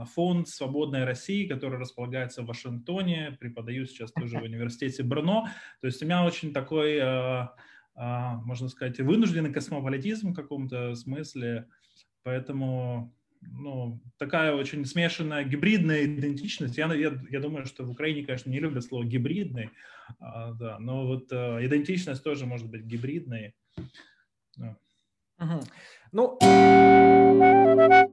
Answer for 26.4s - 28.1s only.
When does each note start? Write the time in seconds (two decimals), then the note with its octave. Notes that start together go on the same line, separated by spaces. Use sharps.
26.41 A#2 G3 C#4 G4 F#5
27.40 F#5
27.53 G5
27.65 E5
27.77 E5
27.89 F#5